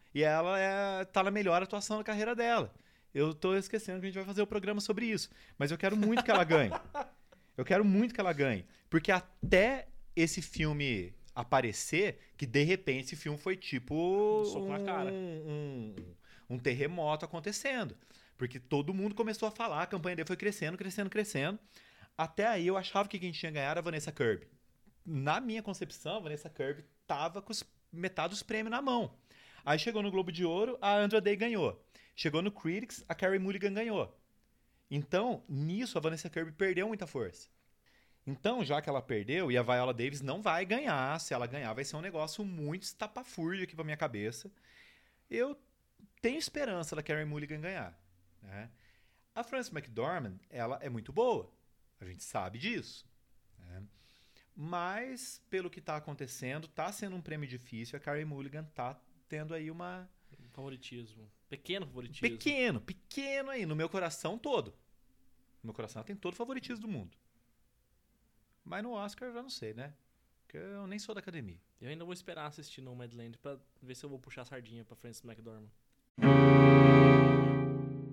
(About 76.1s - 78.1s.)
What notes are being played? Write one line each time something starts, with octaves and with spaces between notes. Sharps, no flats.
E2 C#3 G4